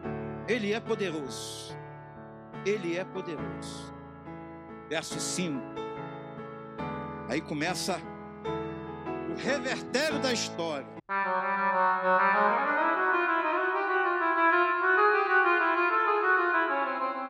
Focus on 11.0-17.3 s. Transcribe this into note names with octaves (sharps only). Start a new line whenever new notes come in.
G3
F#3
G3
G3
F#3
F#3
G3
G#3
A#3
C#4
D4
D#4
E4
F#4
F4
E4
D#4
F4
F#4
G4
F#4
F4
E4
E4
F4
F#4
G#4
G4
F#4
F4
E4
F4
A4
G#4
F#4
F4
E4
C#4
C4
C4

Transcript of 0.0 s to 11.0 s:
Ele é poderoso. Ele é poderoso. Verso 5. Aí começa revertério da história.